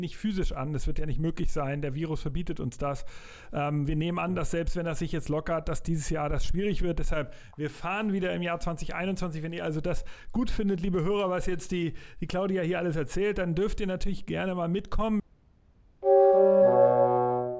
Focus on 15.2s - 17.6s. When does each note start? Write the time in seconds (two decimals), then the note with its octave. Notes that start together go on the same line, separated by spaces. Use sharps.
16.04 G4 C#5
16.34 G3
16.63 B2